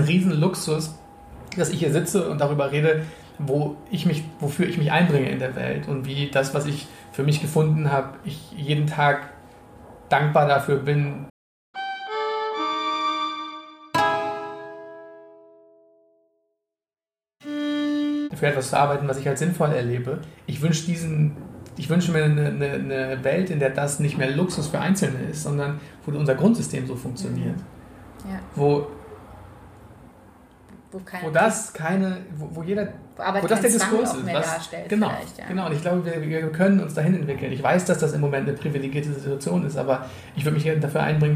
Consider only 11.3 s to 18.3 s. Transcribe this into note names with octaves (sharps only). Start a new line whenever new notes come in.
G5
A4 D5
D#4 D6
E4 G#4
D4